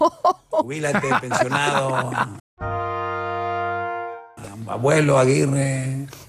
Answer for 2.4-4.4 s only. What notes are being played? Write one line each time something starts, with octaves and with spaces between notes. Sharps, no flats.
G2 F4 A#4 D#5 F5 G5